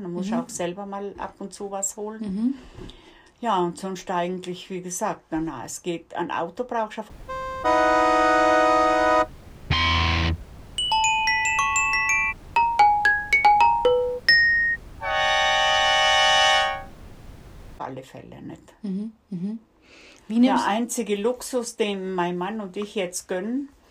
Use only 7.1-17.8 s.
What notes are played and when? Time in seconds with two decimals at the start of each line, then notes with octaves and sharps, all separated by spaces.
7.29 C5
7.64 D#4 E4 B4 D#5 F#5 D#6
9.71 E2 C6
10.78 F#7
10.92 A5
11.04 D#7
11.27 B6
11.45 E7
11.59 C#6
11.76 E7
11.93 B6
12.09 D7
12.56 A#5
12.79 G#5
13.05 G#6
13.33 C#7
13.45 G#5
13.61 A#5
13.85 B4
14.29 A#6
15.02 C#5 D#5 F#5 G5 A5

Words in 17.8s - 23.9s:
alle Fälle nicht. Mhm. Mhm. Der einzige Luxus, den mein Mann und ich jetzt gönnen,